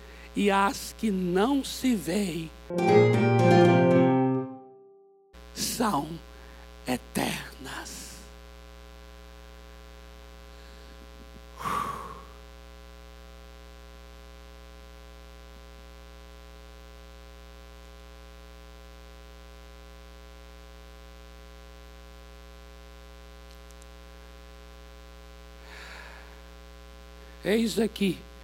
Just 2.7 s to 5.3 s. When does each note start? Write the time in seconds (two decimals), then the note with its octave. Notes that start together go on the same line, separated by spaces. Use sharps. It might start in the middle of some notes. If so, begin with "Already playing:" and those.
Already playing: F3
2.78 G4
2.88 A#2 G#4
3.13 A#2 G4
3.39 F3 G4
3.51 F4
3.61 C3 G4
3.91 C3